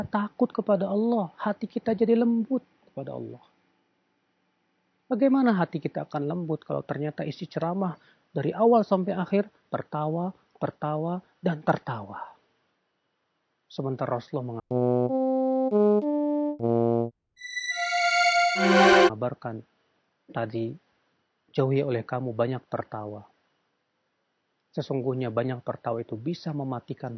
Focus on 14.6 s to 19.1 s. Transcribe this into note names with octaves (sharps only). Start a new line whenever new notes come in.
B2
C4
G#3
D4
A#2
B6
F5 C#7
G3 F4 F#4 C5 G5 F#6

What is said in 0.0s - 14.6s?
takut kepada Allah. Hati kita jadi lembut kepada Allah. Bagaimana hati kita akan lembut kalau ternyata isi ceramah dari awal sampai akhir tertawa, tertawa, dan tertawa. Sementara Rasulullah